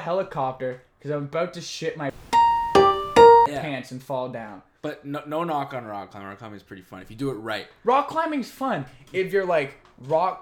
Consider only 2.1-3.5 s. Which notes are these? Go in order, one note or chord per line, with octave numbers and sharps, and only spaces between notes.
A#5
G4 D5
A#4 A#5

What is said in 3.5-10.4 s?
Yeah. pants and fall down. But no, no knock on rock climbing. Rock climbing is pretty fun if you do it right. Rock climbing's fun if you're like rock